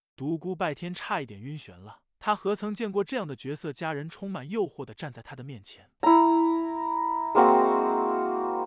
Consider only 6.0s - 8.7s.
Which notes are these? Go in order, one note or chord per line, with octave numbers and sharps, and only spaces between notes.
E4 A#5
G#3 A#3 C4 F#4